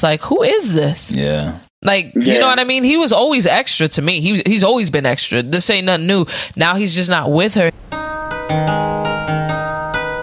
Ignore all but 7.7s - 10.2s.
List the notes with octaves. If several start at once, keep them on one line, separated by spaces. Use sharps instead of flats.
D#4
B4
D#3
G#3
A#4
D#3
D#4
B4